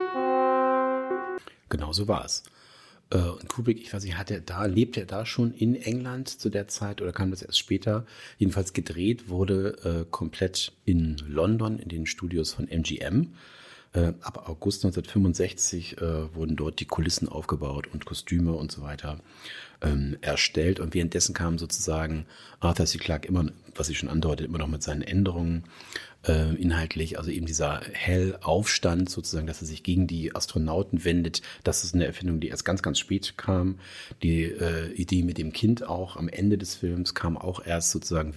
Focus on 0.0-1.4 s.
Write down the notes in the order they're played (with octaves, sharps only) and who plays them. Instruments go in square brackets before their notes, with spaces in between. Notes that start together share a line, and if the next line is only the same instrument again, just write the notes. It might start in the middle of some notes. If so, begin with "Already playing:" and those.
Already playing: [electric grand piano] F#4
[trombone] C4
[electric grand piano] F#4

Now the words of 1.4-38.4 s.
Genau so war es. Äh, und Kubrick, ich weiß nicht, hat er da, lebt er da schon in England zu der Zeit oder kam das erst später? Jedenfalls gedreht wurde äh, komplett in London in den Studios von MGM. Äh, ab August 1965 äh, wurden dort die Kulissen aufgebaut und Kostüme und so weiter ähm, erstellt. Und währenddessen kam sozusagen Arthur C. Clarke immer, was ich schon andeutet, immer noch mit seinen Änderungen äh, inhaltlich. Also eben dieser Hell-Aufstand sozusagen, dass er sich gegen die Astronauten wendet. Das ist eine Erfindung, die erst ganz, ganz spät kam. Die äh, Idee mit dem Kind auch am Ende des Films kam auch erst sozusagen